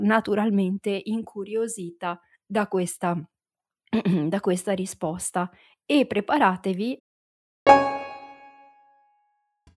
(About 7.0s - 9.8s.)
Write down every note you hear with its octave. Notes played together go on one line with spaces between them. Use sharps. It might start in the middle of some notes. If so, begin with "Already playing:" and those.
C#5 G#5